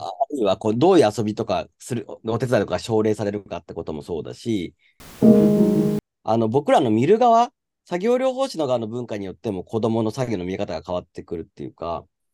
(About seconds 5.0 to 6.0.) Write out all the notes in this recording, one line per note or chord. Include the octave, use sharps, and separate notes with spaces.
G#3 A#3
D#3
F#3
D#3